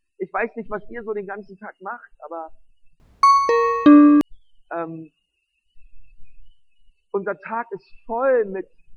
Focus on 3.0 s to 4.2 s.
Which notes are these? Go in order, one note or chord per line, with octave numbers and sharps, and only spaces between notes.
C#6
A#4
D4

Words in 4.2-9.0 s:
ähm, unser Tag ist voll mit